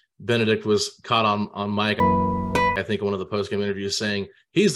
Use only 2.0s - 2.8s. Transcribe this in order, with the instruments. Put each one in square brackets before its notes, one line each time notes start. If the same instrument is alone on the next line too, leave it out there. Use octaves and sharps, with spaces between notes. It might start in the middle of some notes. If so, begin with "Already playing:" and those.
Already playing: [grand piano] F#2 E3 A#3 [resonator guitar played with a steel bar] B4
[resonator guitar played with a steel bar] B4